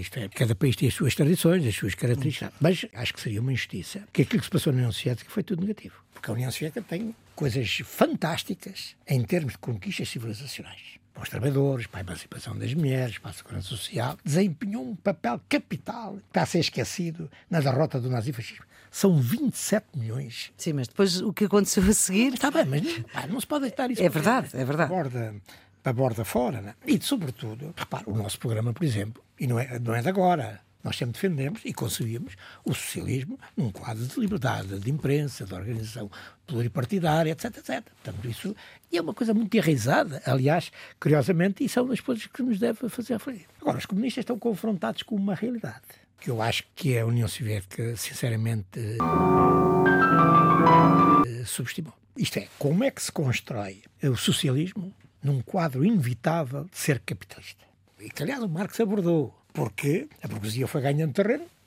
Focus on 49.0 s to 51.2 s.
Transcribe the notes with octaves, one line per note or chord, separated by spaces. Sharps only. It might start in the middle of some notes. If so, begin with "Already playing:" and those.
Already playing: E2 D6
C#3 F#3
E2 D6
C#3 F#3
F#2 G6
E6
C#3 E3
D6
F#2 D6
C#6
C#3 E3
B5
F#2 D6
D6
D3